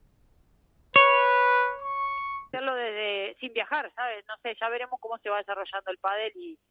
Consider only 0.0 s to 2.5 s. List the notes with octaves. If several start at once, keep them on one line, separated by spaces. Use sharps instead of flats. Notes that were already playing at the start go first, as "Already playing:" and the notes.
B4 C#5
C#6